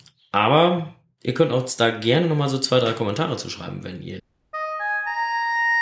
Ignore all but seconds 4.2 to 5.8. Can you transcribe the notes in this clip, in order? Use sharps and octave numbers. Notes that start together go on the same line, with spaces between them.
D#5
G#5
A#5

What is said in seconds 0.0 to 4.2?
Aber ihr könnt uns da gerne nochmal so zwei, drei Kommentare zu schreiben, wenn ihr